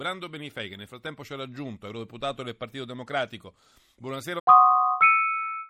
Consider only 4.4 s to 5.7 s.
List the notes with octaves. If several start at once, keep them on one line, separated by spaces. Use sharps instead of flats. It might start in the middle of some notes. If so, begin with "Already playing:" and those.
F#5 C6 C#6 D#6
E6 C#7 D#7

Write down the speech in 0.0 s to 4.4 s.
Brando Benifei, che nel frattempo ci ha raggiunto, eurodeputato del Partito Democratico. Buonasera,